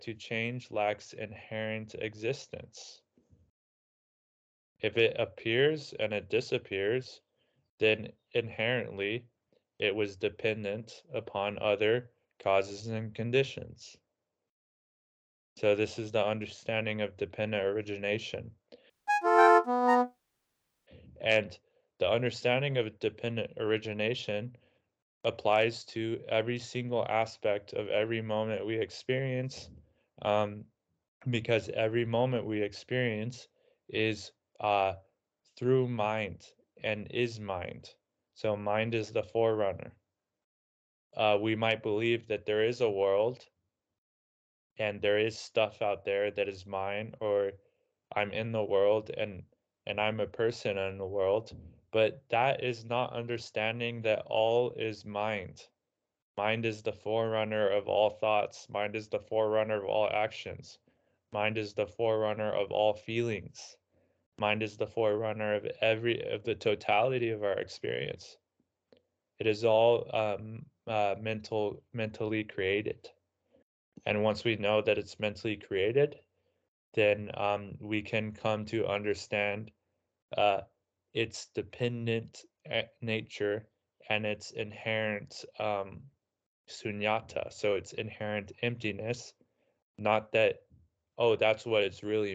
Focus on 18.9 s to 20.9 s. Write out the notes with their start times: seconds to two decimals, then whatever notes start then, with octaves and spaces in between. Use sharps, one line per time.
19.09 G#5
19.23 F4 A4
19.38 G5
19.67 B3
19.88 A#5